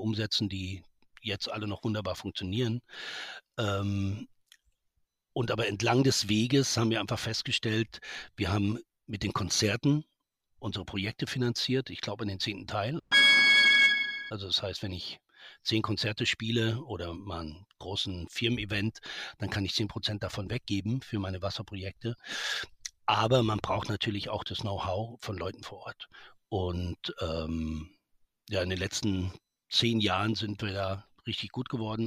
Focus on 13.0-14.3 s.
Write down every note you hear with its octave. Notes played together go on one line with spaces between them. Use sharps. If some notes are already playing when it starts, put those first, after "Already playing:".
G#6 C#7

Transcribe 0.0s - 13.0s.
umsetzen, die jetzt alle noch wunderbar funktionieren. Ähm, und aber entlang des Weges haben wir einfach festgestellt, wir haben mit den Konzerten unsere Projekte finanziert. Ich glaube in den zehnten Teil.